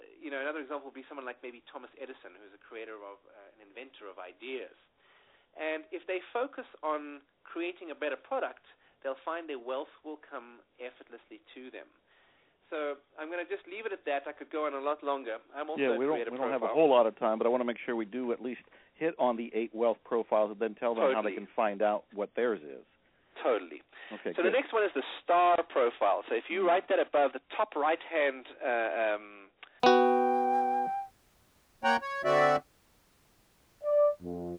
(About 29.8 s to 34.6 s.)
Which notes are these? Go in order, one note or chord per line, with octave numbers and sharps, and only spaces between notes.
B3 F#4 G5
A#3 C#5 F#5 G5 A#5
C#5
D3 C4 F#4 D5 E5
D5
F2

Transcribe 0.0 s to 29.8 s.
you know, another example would be someone like maybe Thomas Edison, who's a creator of an inventor of ideas. And if they focus on creating a better product, they'll find their wealth will come effortlessly to them. So I'm going to just leave it at that. I could go on a lot longer. I'm also yeah, a we don't we don't have a whole lot of time, but I want to make sure we do at least hit on the eight wealth profiles and then tell them how they can find out what theirs is. Totally. Okay. So good. the next one is the star profile. So if you write that above the top right-hand uh, um,